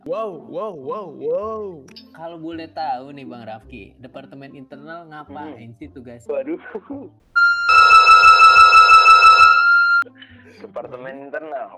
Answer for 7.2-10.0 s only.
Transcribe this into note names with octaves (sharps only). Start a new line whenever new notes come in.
F6
E6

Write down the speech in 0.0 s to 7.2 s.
Wow, wow, wow, wow. Kalau boleh tahu nih Bang Rafki, departemen internal ngapain sih tugas? Waduh,